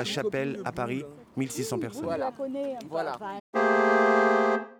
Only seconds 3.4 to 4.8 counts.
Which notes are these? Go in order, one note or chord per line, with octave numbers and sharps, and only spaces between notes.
A3 A#3 G4 G#4 C5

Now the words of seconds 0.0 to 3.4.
Chapelle à Paris, 1600 personnes. Connais. Voilà. Enfin,